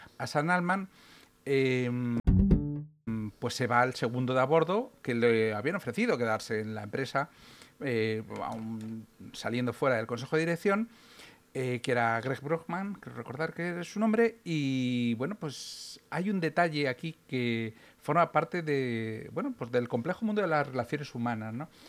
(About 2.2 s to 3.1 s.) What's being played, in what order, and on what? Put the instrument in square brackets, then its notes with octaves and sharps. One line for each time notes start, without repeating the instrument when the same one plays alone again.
[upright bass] F#2
G3
D3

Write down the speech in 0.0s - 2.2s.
a San Alman, eh,